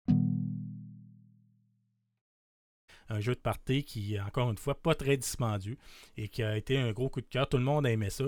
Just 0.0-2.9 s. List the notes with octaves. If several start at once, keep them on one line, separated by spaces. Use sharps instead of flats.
A#2 D#3 G3 B3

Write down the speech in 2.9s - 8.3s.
Un jeu de party qui, encore une fois, pas très dispendieux et qui a été un gros coup de cœur. Tout le monde a aimé ça.